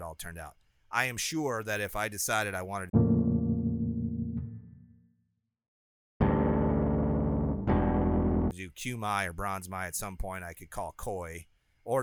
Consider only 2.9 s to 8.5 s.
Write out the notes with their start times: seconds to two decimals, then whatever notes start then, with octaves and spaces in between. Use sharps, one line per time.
2.93 E2 A2 C#3 F3 A3 A#3
6.21 A1 D2 G2
7.67 E1 G2 B2